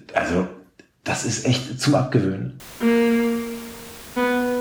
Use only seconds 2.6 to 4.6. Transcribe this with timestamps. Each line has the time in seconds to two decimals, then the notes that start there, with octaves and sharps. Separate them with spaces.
2.81 A#3
4.17 B3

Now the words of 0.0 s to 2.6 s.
also das ist echt zum Abgewöhnen.